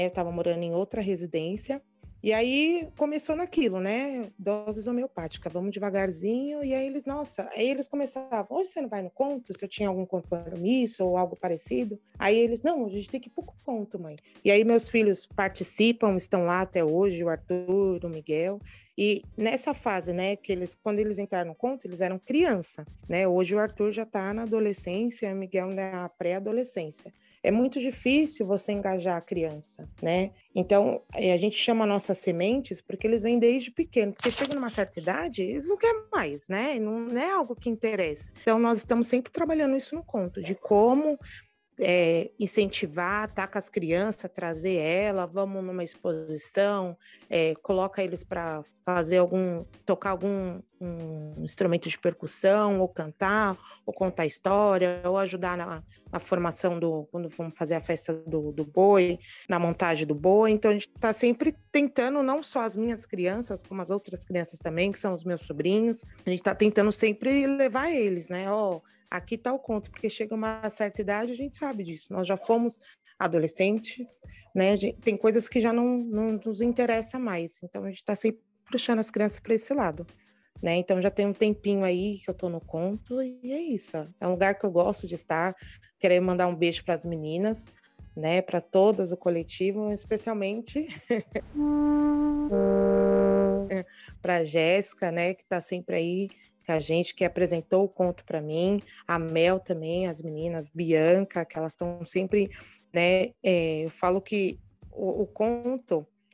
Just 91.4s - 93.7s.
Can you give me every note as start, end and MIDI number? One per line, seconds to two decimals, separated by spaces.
91.55 92.48 62
92.51 93.66 55
92.51 93.56 70